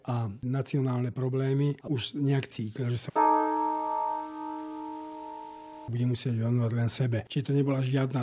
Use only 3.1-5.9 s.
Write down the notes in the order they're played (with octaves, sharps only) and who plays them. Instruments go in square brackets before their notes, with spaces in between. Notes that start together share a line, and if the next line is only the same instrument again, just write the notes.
[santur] D#4 A4 G#5 D6